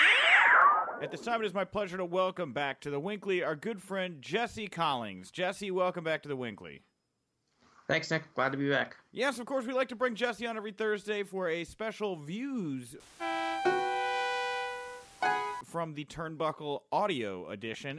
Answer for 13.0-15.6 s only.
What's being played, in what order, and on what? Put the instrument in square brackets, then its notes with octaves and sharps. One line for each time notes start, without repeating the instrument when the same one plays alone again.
[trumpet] E4 [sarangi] G5
[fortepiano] F#4 [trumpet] B4
[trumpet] G#4 [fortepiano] F#5 G#5 [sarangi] B5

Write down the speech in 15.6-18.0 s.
from the Turnbuckle audio edition.